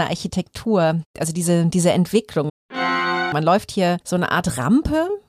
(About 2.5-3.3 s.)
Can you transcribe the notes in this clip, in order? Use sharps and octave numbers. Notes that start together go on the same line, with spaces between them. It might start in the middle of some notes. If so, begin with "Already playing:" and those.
F3 C4 F#5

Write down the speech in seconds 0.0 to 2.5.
Architektur. Also diese, diese Entwicklung.